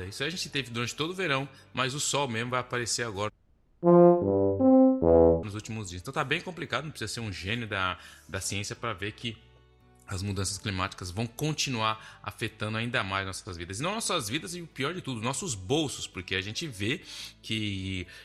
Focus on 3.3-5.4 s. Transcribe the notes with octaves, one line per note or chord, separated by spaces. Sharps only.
F3
G2
C4
E2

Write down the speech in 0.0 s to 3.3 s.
Isso a gente teve durante todo o verão, mas o sol mesmo vai aparecer agora